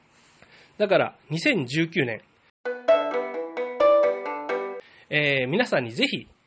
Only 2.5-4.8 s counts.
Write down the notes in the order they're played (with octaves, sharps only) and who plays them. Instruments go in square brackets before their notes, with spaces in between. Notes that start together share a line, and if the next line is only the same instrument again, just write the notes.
[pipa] B3
D3 E5
G3 B3
E3
B3
E3 D5
G3 B3
D3
G3 B3